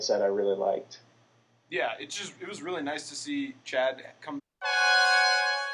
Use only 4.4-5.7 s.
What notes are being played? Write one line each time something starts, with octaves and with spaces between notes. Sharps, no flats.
C5 C#5 F#5 G#5